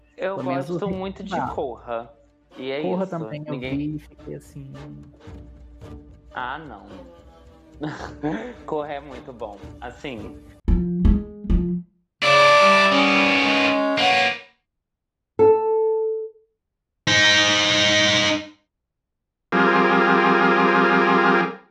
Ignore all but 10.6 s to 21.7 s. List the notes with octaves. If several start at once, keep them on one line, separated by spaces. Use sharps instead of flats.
F3
G#3
F3
C#3 D4 E4 D5
G3
D#3 B3 C#4
G#3
A#3 B4 C#5 F#5
A4
D#4 C5
F3 G3 C4 G#4 A#4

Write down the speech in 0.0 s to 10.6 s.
Eu Pelo gosto muito de. Corra. E é Corra isso. também Ninguém... eu vi e fiquei assim. Ah, não. Corra é muito bom. Assim,